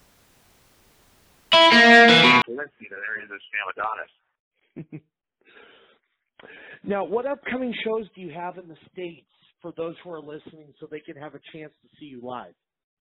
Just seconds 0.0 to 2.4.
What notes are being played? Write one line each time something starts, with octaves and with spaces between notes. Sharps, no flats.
E4
A#3
E3
B2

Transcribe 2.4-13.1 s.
Polinsky than there is as Sam Adonis. Now, what upcoming shows do you have in the states for those who are listening, so they can have a chance to see you live?